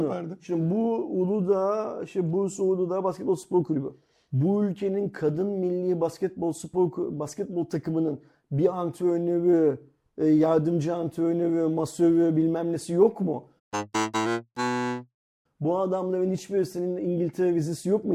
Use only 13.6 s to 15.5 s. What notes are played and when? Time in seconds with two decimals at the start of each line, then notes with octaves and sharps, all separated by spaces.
13.73 G#2
13.95 A2
14.14 A2
14.26 A#2
14.58 B2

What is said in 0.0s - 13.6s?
yapardı. Şimdi bu Uludağ, işte Bursa Uludağ Basketbol Spor Kulübü. Bu ülkenin kadın milli basketbol spor basketbol takımının bir antrenörü, e, yardımcı antrenörü, masörü bilmem nesi yok mu?